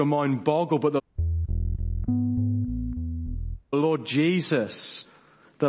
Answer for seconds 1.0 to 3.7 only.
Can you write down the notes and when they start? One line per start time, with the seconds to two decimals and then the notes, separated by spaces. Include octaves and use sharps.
1.18 E2
1.48 E1
1.78 E1
2.07 G#2 B3
2.37 G#2
2.68 A1
2.96 E2
3.26 E1